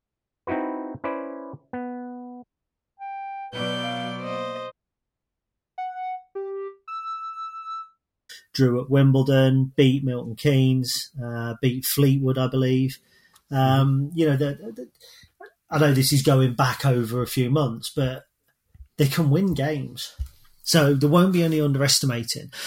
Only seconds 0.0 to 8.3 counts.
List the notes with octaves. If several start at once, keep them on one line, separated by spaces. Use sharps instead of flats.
C4 D#4 E4 F#4 B4
C#4 E4 B4 C5 D5
B3
G5
B2 F#3 B4 D5 G6
F5
A#3 C5 D#5
F#5
G4
E6